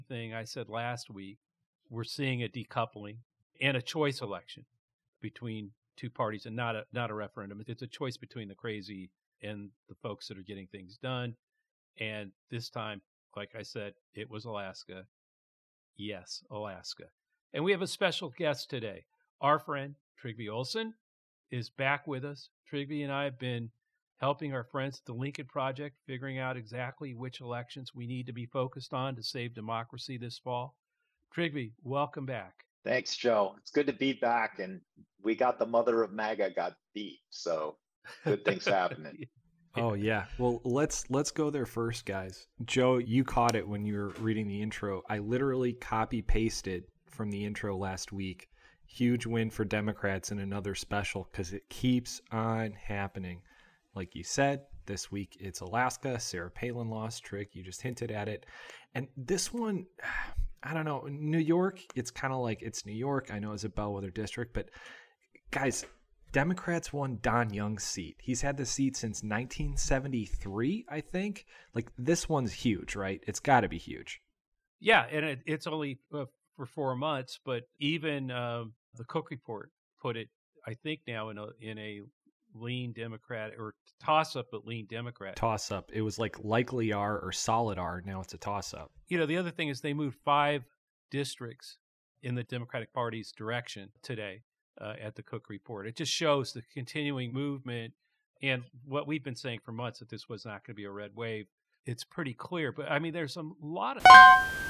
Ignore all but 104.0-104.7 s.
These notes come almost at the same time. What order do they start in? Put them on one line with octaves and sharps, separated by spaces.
F#5 C6 G6